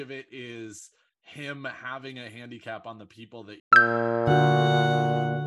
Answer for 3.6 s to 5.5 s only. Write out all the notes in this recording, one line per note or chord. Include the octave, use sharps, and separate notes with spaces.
A#2 E6 G6
D3 F#4 F#5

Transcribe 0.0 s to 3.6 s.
of it is him having a handicap on the people that